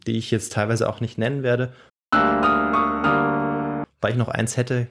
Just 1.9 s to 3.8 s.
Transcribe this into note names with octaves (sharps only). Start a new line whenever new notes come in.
D2 D3 G3 A#3 E6 F#6
D#6 F6
C#6 D#6
D2 D3 G3 A#3 D#6 F6